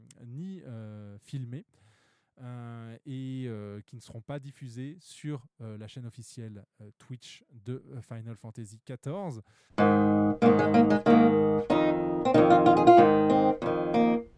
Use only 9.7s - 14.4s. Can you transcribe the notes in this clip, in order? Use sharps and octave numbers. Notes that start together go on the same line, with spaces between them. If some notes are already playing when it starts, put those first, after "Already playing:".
G#2 D#3
G#2 D#3 A#3
G#3
A#3
G#3
G#2 D#3 A#3
F2 D#3 D#4
C4
F2 D#3 D#4
F4
F4
G#4
F4
G#2 D#3
C4
F2 D#3
A#3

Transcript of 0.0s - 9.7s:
filmés. Euh, et euh, qui ne seront pas diffusés sur euh, la chaîne officielle Twitch de Final Fantasy XIV.